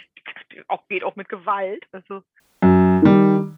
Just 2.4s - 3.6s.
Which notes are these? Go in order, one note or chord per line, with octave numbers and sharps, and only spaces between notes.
F#2
D#3 G3